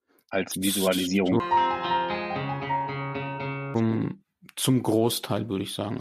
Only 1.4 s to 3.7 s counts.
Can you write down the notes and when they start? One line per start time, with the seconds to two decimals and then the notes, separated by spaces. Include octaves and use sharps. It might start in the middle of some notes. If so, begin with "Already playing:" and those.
Already playing: F3 C6
1.51 A#5
1.57 C4
1.71 G#5
1.84 F3
1.90 A#5
2.10 G#3 G#5
2.30 G5
2.36 C#3
2.49 G#5
2.62 C#3
2.69 A#5
2.89 C#3
3.15 C#3
3.40 C#3